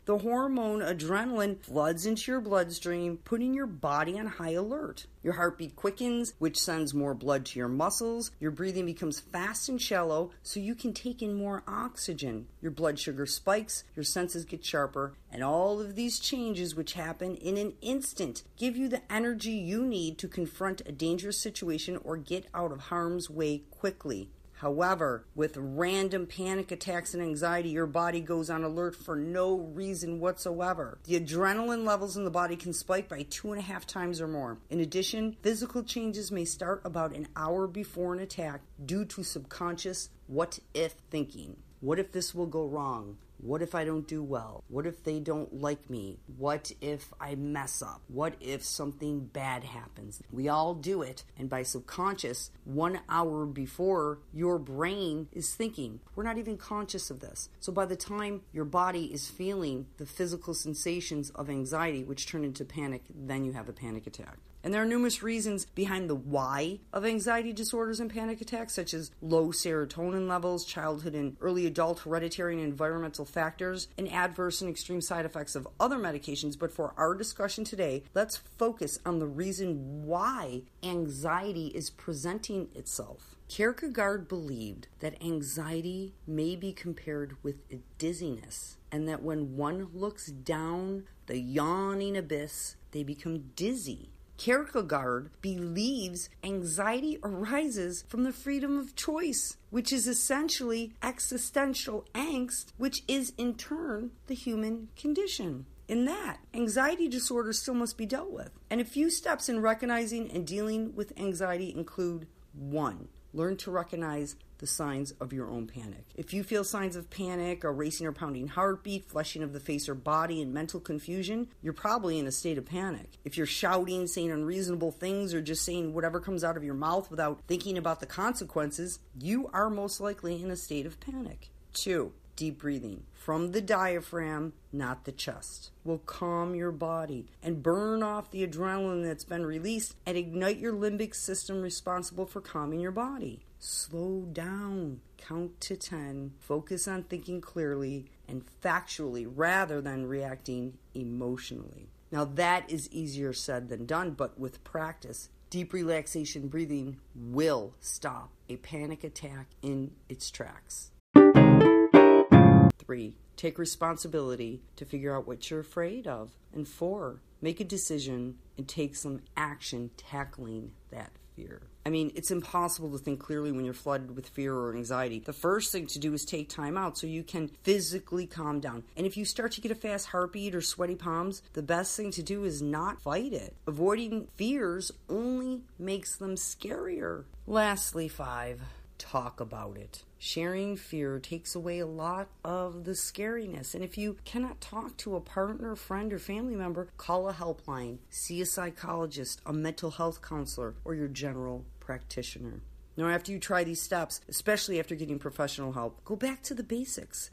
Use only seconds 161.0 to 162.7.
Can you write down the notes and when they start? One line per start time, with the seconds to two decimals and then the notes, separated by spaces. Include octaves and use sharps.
161.16 D4 G4
161.35 C#2 C3 D#3 G#3 D#4 C#5
161.61 E4 A4
161.94 D4 E4 G4 A#4 C#5 D#5
162.31 F#2 A2 C#3 F3 G#3 F4